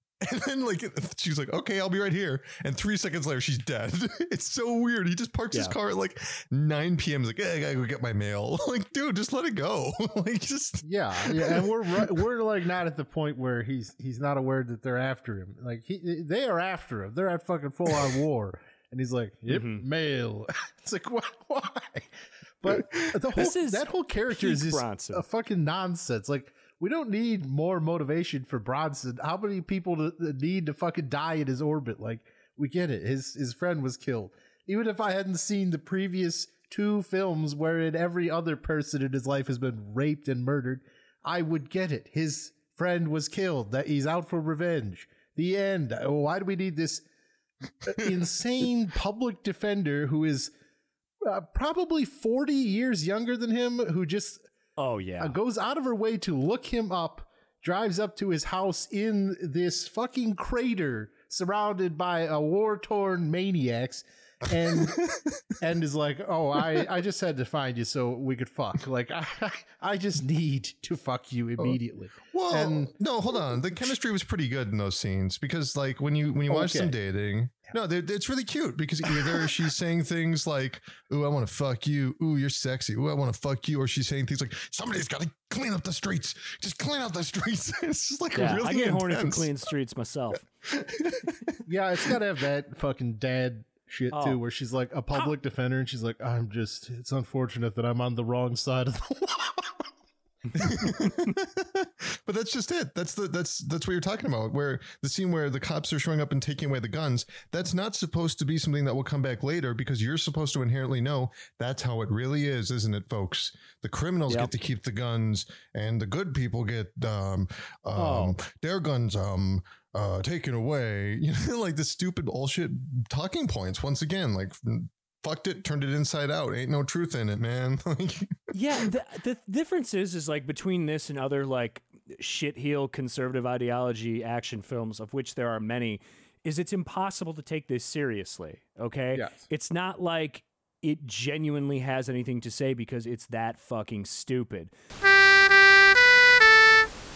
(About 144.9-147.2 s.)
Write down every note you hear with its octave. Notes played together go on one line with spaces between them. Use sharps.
G4
G4
B4
A4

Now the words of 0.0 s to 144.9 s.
and then like she's like okay I'll be right here and three seconds later she's dead it's so weird he just parks his car at like 9 p.m he's like hey, I gotta go get my mail like dude just let it go like just Yeah, yeah, and we're right, we're like not at the point where he's he's not aware that they're after him. Like he, they are after him. They're at fucking full on war, and he's like, "Yep, Mm-hmm. mail." It's like, why? why? But the whole This is that whole character is just Bronson. a fucking nonsense. Like we don't need more motivation for Bronson. How many people to, that need to fucking die in his orbit? Like we get it. His his friend was killed. Even if I hadn't seen the previous two films wherein every other person in his life has been raped and murdered, I would get it. His friend was killed. That he's out for revenge. The end. Oh, Why do we need this insane public defender who is uh, probably 40 years younger than him who just Oh yeah. uh, goes out of her way to look him up, drives up to his house in this fucking crater surrounded by a war torn maniacs. And and is like, oh, I I just had to find you so we could fuck. Like I I just need to fuck you oh. immediately. Well, And- no, hold on. The chemistry was pretty good in those scenes because, like, when you when you oh, watch them dating, no, they- it's really cute because either she's saying things like, "Ooh, I want to fuck you," "Ooh, you're sexy," "Ooh, I want to fuck you," or she's saying things like, "Somebody's got to clean up the streets, just clean up the streets." it's just like yeah, really I get horny from intense. clean streets myself. Yeah, it's gotta have that fucking dad shit Oh. too, where she's like a public defender and she's like, I'm just it's unfortunate that I'm on the wrong side of the law. But that's just it. That's the that's that's what you're talking about. Where the scene where the cops are showing up and taking away the guns, that's not supposed to be something that will come back later because you're supposed to inherently know that's how it really is, isn't it, folks? The criminals Yep. get to keep the guns, and the good people get um, um Oh. their guns um uh taken away. You know, like the stupid bullshit talking points. Once again, like fucked it, turned it inside out. Ain't no truth in it, man. Yeah, the, the difference is is like between this and other like shit heel conservative ideology action films, of which there are many, is it's impossible to take this seriously. Okay, Yes. it's not like it genuinely has anything to say because it's that fucking stupid.